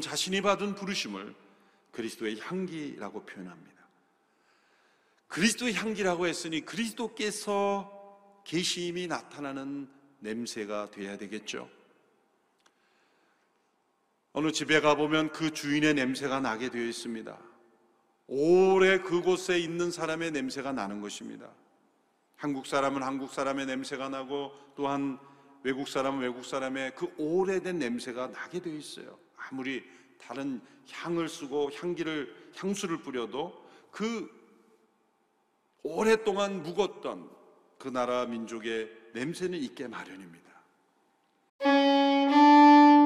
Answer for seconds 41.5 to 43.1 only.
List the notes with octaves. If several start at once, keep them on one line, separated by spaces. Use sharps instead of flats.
C#4
D4